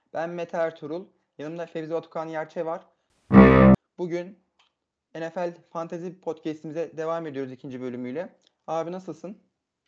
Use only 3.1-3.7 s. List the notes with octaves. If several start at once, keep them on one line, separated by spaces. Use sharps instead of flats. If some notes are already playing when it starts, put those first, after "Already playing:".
C2